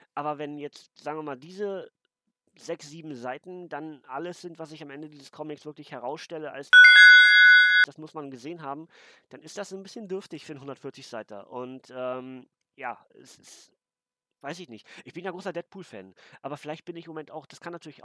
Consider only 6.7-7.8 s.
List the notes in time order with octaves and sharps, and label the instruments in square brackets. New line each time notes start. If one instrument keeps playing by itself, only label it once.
[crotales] F#6
C7
G#6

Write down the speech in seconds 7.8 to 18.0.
das muss man gesehen haben, dann ist das ein bisschen dürftig für einen 140 Seiter. Und ähm, ja, es ist, weiß ich nicht. Ich bin ja großer Deadpool-Fan, aber vielleicht bin ich im Moment auch, das kann natürlich